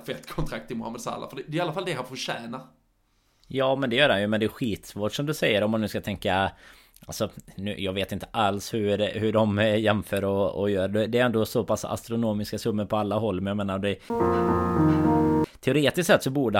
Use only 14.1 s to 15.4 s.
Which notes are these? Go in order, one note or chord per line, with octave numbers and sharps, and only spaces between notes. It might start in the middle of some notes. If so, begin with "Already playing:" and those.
Already playing: A#3
F2
F2
D#3
A#3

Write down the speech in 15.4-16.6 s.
teoretiskt sett så borde